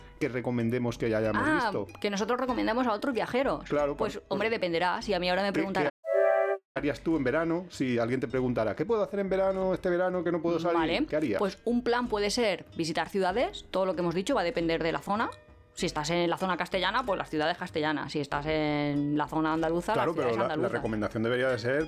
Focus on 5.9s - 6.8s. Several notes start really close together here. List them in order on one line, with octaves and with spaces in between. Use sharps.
E5 C#5 D5 G4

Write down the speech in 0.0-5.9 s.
que recomendemos que ya hayamos Ah, visto? que nosotros recomendamos a otros viajeros. Claro, Pues, pues- hombre, dependerá. Si a mí ahora me ¿Qué, qué preguntaran.